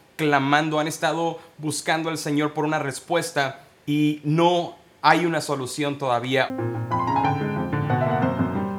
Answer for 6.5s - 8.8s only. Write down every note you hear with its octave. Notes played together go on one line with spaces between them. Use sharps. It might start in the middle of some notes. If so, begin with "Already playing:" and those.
Already playing: C4
A#2
A#2
F2 B5
C6
C#3 A#5
G#5
D3 G5
G#3
F2
D3
B2 F#5
E5
A#3 F#5
F#2 C5
F#2
G3